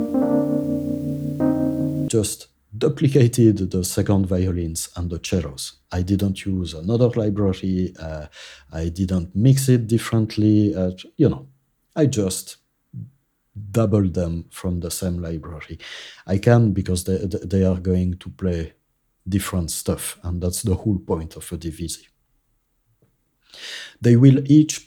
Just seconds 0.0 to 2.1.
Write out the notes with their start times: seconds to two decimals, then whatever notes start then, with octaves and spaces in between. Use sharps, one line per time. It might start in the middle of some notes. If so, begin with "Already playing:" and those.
Already playing: F2 A#3 D4
0.14 C4
0.22 D3 A#3 D4
0.62 F2
1.01 D3
1.40 F2 C4 D#4
1.81 D3